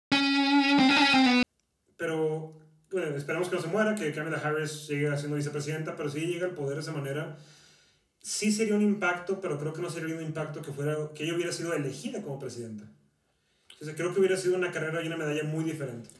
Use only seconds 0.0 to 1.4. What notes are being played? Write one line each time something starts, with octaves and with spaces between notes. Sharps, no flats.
C#4
C4
C#4
D4
C#4
C4
B3